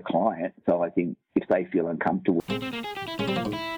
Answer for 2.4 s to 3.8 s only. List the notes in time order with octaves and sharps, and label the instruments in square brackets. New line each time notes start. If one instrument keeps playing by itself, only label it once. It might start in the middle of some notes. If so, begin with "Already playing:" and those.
[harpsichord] G#3 [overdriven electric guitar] C4
[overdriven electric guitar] C4
A#3
G#4
G4
E4
[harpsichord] G#3 [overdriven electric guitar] C#4
[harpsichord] G3 [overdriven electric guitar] C4
[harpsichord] F3 [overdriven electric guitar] A#3
[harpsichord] G#2
[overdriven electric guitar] E4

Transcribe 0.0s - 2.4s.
client, so I think if they feel uncomfortable